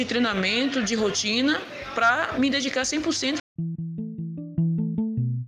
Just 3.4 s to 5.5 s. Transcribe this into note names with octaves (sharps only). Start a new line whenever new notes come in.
E3
E3
A3
E3
D4
E3
A3
A3
B2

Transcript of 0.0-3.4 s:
treinamento, de rotina para me dedicar 100%